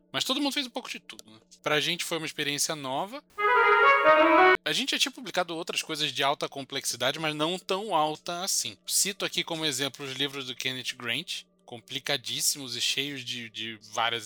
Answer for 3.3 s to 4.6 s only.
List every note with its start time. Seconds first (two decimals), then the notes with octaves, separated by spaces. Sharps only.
3.39 G#4
3.47 B4
3.56 A#4
3.63 G#4
3.72 A#4
3.83 C#5
4.05 D#4
4.17 D#4
4.21 E4
4.38 F#4